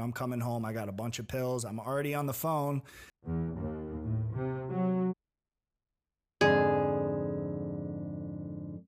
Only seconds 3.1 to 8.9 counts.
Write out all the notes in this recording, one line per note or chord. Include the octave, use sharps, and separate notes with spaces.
E2
D#2
A2
C3
F#3
F2 G#2 D3 G#4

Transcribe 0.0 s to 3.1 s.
I'm coming home. I got a bunch of pills. I'm already on the phone,